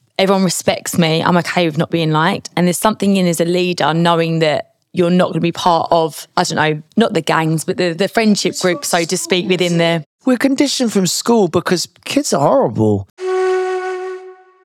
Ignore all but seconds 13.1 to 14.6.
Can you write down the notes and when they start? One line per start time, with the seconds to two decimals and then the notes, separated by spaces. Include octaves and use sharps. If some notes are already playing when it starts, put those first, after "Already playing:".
13.20 F#4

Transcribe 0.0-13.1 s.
everyone respects me, I'm okay with not being liked. And there's something in as a leader knowing that you're not going to be part of, I don't know, not the gangs, but the, the friendship group, so to speak, within the We're conditioned from school because kids are horrible.